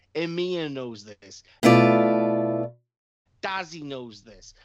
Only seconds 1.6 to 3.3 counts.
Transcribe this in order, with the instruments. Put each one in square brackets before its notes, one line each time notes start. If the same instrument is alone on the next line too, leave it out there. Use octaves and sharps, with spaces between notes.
[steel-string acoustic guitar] B2 A3 E4 F4 D5